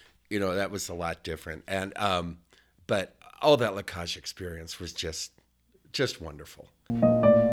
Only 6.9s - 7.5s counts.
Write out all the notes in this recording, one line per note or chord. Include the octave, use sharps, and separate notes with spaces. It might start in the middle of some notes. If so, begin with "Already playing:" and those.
Already playing: A#2
A#2 D#5
A2 D5